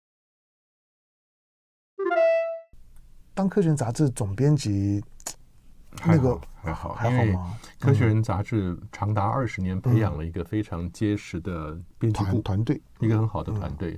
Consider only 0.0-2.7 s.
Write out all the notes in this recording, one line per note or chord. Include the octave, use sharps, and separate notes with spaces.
G4
F4
F5
E5